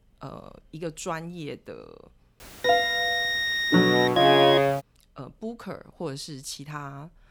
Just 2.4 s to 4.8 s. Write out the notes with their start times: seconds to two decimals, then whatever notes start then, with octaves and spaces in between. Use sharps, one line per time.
2.64 B4 F5 A#6
3.72 B2 D3 F#3
4.16 C#3 F4 D#5 G#6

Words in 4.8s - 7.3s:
呃 booker 或者是其他